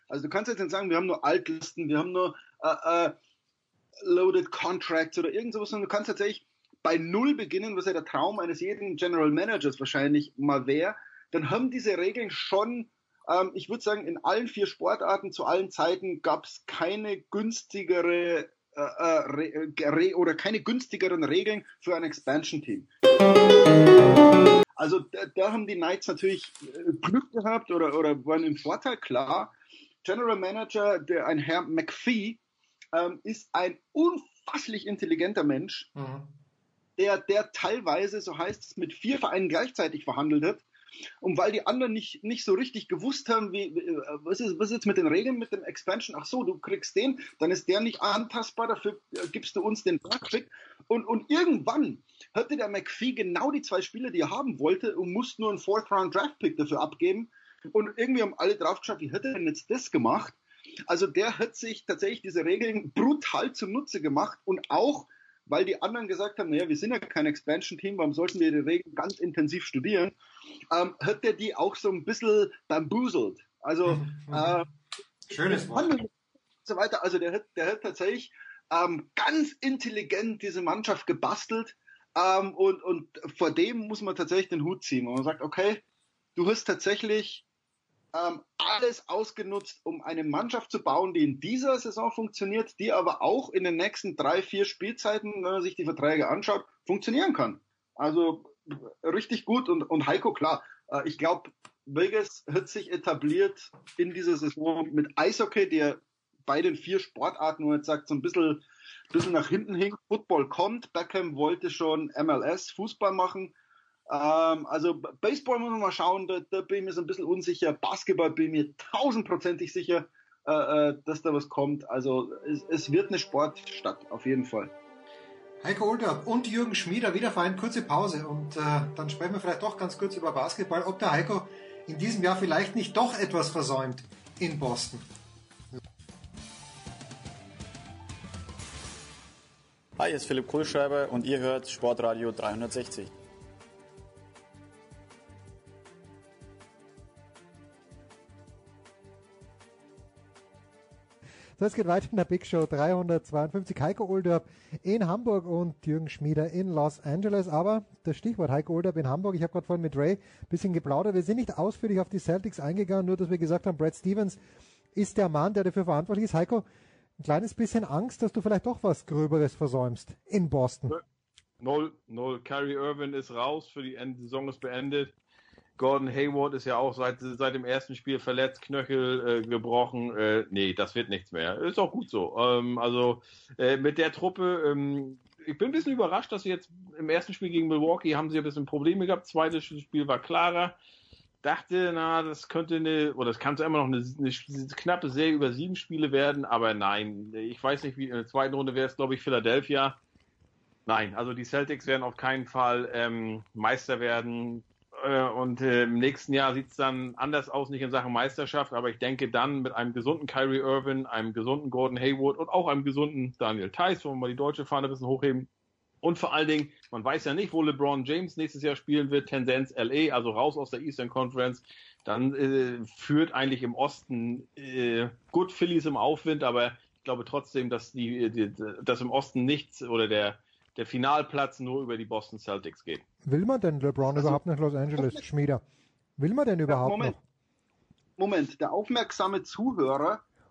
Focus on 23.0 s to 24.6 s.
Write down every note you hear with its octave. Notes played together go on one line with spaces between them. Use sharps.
C5
G3
G#4
B4
D#3
F#4
C2
D4
F#3
G#4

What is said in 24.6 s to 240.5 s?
Also da, da haben die Knights natürlich äh, Glück gehabt oder, oder waren im Vorteil, klar. General Manager, der ein Herr McPhee, ähm, ist ein unfasslich intelligenter Mensch, mhm. der, der teilweise, so heißt es, mit vier Vereinen gleichzeitig verhandelt hat. Und weil die anderen nicht, nicht so richtig gewusst haben, wie, was ist, was ist jetzt mit den Regeln, mit dem Expansion? Ach so, du kriegst den, dann ist der nicht antastbar, dafür gibst du uns den Backtrick. Und, und irgendwann hatte der McPhee genau die zwei Spieler, die er haben wollte und musste nur einen Fourth-Round-Draft-Pick dafür abgeben. Und irgendwie haben alle drauf geschaut, wie hätte er denn jetzt das gemacht? Also der hat sich tatsächlich diese Regeln brutal zunutze gemacht und auch, weil die anderen gesagt haben, naja, wir sind ja kein Expansion-Team, warum sollten wir die Regeln ganz intensiv studieren, ähm, hat er die auch so ein bisschen bamboozelt. Also äh, schönes Wort. Und so weiter. Also der hat, der hat tatsächlich ähm, ganz intelligent diese Mannschaft gebastelt ähm, und, und vor dem muss man tatsächlich den Hut ziehen. Und man sagt, okay, du hast tatsächlich ähm, alles ausgenutzt, um eine Mannschaft zu bauen, die in dieser Saison funktioniert, die aber auch in den nächsten drei, vier Spielzeiten, wenn man sich die Verträge anschaut, funktionieren kann. Also richtig gut und, und Heiko, klar, äh, ich glaube, Vegas hat sich etabliert in dieser Saison mit Eishockey, der bei den vier Sportarten, wo jetzt sagt, so ein bisschen bisschen nach hinten hing. Football kommt. Beckham wollte schon MLS, Fußball machen. Ähm, also Baseball muss man mal schauen, da, da bin ich mir so ein bisschen unsicher. Basketball bin ich mir tausendprozentig sicher, äh, äh, dass da was kommt. Also es, es wird eine Sportstadt, auf jeden Fall. Heiko Olderb und Jürgen Schmieder wieder für eine kurze Pause und äh, dann sprechen wir vielleicht doch ganz kurz über Basketball, ob der Heiko in diesem Jahr vielleicht nicht doch etwas versäumt in Boston. Hi, hier ist Philipp Kohlschreiber und ihr hört Sportradio 360. So, es geht weiter in der Big Show 352. Heiko Olderb in Hamburg und Jürgen Schmieder in Los Angeles. Aber das Stichwort Heiko Olderb in Hamburg, ich habe gerade vorhin mit Ray ein bisschen geplaudert. Wir sind nicht ausführlich auf die Celtics eingegangen, nur dass wir gesagt haben, Brad Stevens ist der Mann, der dafür verantwortlich ist. Heiko, ein kleines bisschen Angst, dass du vielleicht doch was Gröberes versäumst in Boston. Null, null. Kyrie Irvin ist raus, für die Saison ist beendet. Gordon Hayward ist ja auch seit, seit dem ersten Spiel verletzt, Knöchel äh, gebrochen. Äh, nee, das wird nichts mehr. Ist auch gut so. Ähm, also äh, mit der Truppe, ähm, ich bin ein bisschen überrascht, dass sie jetzt im ersten Spiel gegen Milwaukee haben sie ein bisschen Probleme gehabt. Zweites Spiel war klarer. Dachte, na, das könnte eine, oder das kann immer noch eine, eine, eine knappe Serie über sieben Spiele werden, aber nein, ich weiß nicht, wie in der zweiten Runde wäre es, glaube ich, Philadelphia. Nein, also die Celtics werden auf keinen Fall ähm, Meister werden. Äh, und äh, im nächsten Jahr sieht es dann anders aus, nicht in Sachen Meisterschaft, aber ich denke dann mit einem gesunden Kyrie Irvin, einem gesunden Gordon Hayward und auch einem gesunden Daniel Theiss, wollen wir mal die deutsche Fahne ein bisschen hochheben. Und vor allen Dingen, man weiß ja nicht, wo LeBron James nächstes Jahr spielen wird, Tendenz LA, also raus aus der Eastern Conference. Dann äh, führt eigentlich im Osten äh, gut Phillies im Aufwind, aber ich glaube trotzdem, dass die, die dass im Osten nichts oder der der Finalplatz nur über die Boston Celtics geht. Will man denn LeBron also, überhaupt nach Los Angeles, Schmieder? Will man denn überhaupt ja, Moment, noch? Moment, der aufmerksame Zuhörer